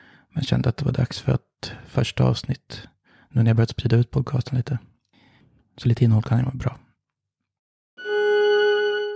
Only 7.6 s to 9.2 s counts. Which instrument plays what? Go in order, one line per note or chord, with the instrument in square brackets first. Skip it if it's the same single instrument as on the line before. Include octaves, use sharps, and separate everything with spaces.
[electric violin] G#4 F#6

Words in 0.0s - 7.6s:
men kände att det var dags för ett första avsnitt nu när jag börjat sprida ut podcasten lite. Så lite innehåll kan ju vara bra.